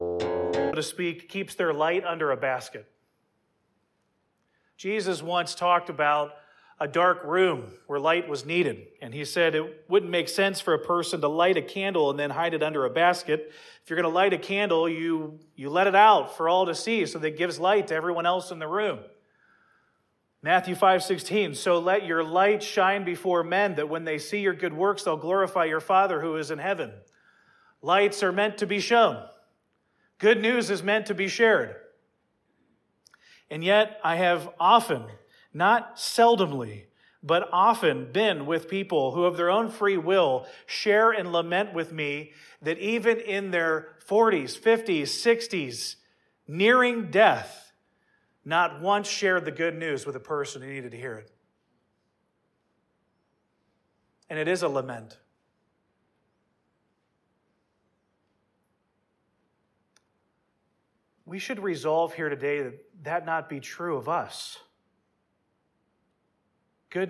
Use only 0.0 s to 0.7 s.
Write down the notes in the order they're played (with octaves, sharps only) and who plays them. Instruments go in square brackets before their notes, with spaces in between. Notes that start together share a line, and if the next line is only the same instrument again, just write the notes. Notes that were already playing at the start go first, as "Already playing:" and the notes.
Already playing: [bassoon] F2
[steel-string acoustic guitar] F#2 C#3 F#3
C3 D#3 A#3 C#4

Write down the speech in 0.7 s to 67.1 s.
to speak, keeps their light under a basket. Jesus once talked about a dark room where light was needed. And he said it wouldn't make sense for a person to light a candle and then hide it under a basket. If you're going to light a candle, you, you let it out for all to see so that it gives light to everyone else in the room. Matthew 5 16, so let your light shine before men that when they see your good works, they'll glorify your Father who is in heaven. Lights are meant to be shown. Good news is meant to be shared. And yet, I have often, not seldomly, but often been with people who, of their own free will, share and lament with me that even in their 40s, 50s, 60s, nearing death, not once shared the good news with a person who needed to hear it. And it is a lament. We should resolve here today that that not be true of us. Good